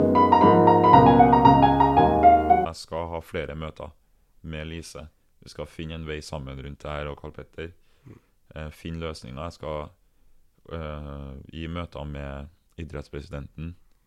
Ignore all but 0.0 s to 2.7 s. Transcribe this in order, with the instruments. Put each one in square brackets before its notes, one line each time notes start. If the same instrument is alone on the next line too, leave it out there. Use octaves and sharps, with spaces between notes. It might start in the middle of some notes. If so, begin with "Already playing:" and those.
Already playing: [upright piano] F#2 D#3 G#3 B3
B5
A#5
G#2 F3 A#3 B5
A#5
B5
C#2 B2 F#3 A#3 A#5
G#5
F#5
A#5
C#2 C#3 G#3 A#5
G#5
A#5
D#2 D#3 G#3 G#5
F5
F#3 F#5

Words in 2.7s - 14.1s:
jeg skal ha flere møter med Lise. Vi skal finne en vei sammen rundt det her og Karl Petter. Mm. Uh, finne løsninger. Jeg skal uh, gi møter med idrettspresidenten.